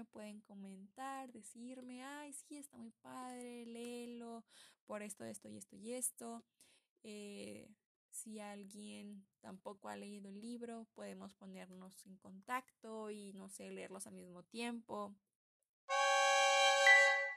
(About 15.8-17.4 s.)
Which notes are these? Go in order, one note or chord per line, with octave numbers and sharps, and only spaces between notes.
C#5 G5 G#5
B6